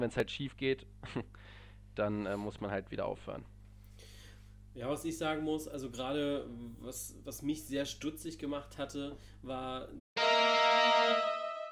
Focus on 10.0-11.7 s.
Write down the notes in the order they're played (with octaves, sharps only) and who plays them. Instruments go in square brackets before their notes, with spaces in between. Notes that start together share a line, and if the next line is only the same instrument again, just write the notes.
[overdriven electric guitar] A#3 A#4 [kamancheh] D#5 E5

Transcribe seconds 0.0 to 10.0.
Wenn es halt schief geht, dann äh, muss man halt wieder aufhören. Ja, was ich sagen muss, also gerade was, was mich sehr stutzig gemacht hatte, war